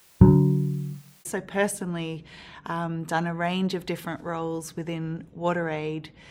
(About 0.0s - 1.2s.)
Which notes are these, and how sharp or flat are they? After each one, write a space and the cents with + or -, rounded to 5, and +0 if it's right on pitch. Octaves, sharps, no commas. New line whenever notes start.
D3 -35 F#3 +0